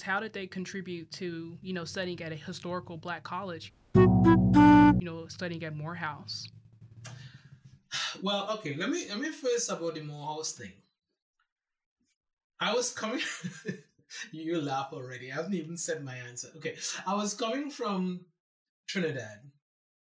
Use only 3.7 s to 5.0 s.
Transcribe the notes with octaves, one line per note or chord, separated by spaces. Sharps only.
B1 A2 F#3 B3 F#4
E4
D4